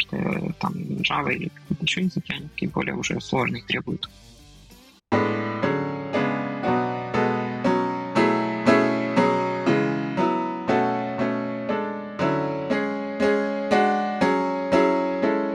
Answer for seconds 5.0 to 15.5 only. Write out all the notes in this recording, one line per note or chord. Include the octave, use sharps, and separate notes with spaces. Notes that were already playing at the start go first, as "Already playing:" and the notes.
A2 G#3 B3 D4
D3 F#3 C#4 G#4
C#3 G#3 B3 D4 G#4
B2 F#3 B3 D4 F#4
B2 G#3 B3 F#4 A4
B2 F#3 C#4
B2 F#3 A3 E4 G#4
B2 A3 C#4 E4 G#4
B2 F#3 C#4 G#4
C#3 E3 G#3
F#3 B3 E4
B2 A3 C#4 F#4 A4
B2 A3 C#4
G#3 D4 A4
D3 F#3 C#4 E4
G#3 C#4 G#4
G#3 C#4 G#4
G#3 D4 F#4
F#3 C#4 G#4
F#3 C#4 E4 G#4
G#3 C#4 E4 A4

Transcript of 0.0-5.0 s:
что э, там Java или какие-то еще языки, они более уже сложные требуют